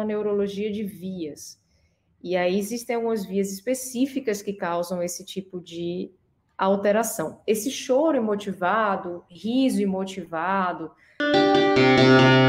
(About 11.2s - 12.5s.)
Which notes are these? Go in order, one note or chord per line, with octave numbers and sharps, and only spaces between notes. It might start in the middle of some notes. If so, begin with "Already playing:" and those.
Already playing: D4
G4
G4
C3
C3
C3